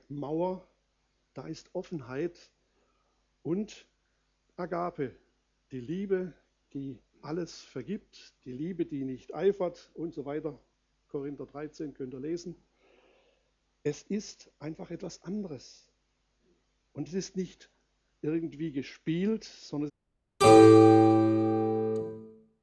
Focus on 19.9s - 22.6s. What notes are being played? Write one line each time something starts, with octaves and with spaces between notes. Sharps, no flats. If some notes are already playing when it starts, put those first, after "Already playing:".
A2 G4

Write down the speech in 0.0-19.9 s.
Mauer, da ist Offenheit und Agape, die Liebe, die alles vergibt, die Liebe, die nicht eifert und so weiter. Korinther 13 könnt ihr lesen. Es ist einfach etwas anderes. Und es ist nicht irgendwie gespielt, sondern